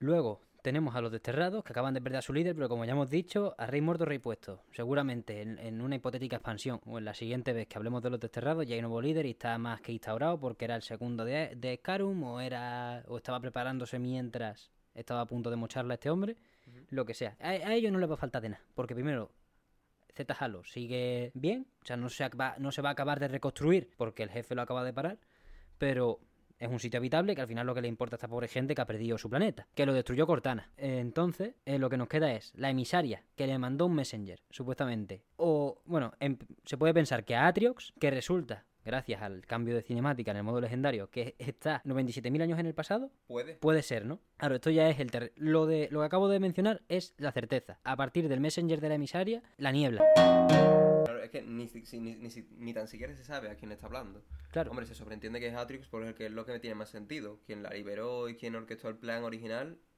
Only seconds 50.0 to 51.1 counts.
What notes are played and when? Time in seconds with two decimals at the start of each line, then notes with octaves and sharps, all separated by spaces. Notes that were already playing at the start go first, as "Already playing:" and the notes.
Already playing: D#4
50.16 F2 F#4
50.49 D#3 F#3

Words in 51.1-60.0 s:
Claro, es que ni, ni, ni si- ni tan siquiera se sabe a quién está hablando. Claro. Hombre, se sobreentiende que es Atrix porque es lo que tiene más sentido. Quien la liberó y quien orquestó el plan original